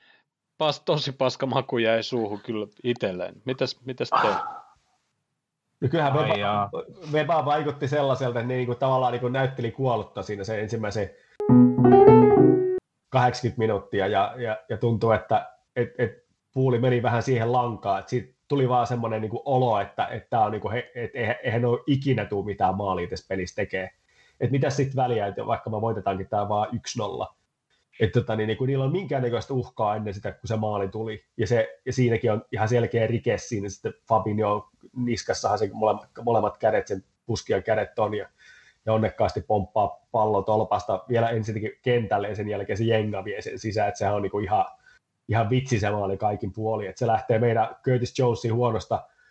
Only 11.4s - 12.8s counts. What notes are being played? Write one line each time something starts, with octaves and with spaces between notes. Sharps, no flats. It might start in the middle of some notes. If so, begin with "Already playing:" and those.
Already playing: G#4
B2
B2
F#4
G4
G#4
B2 A4
G#4
G4
C3 D#3 F#4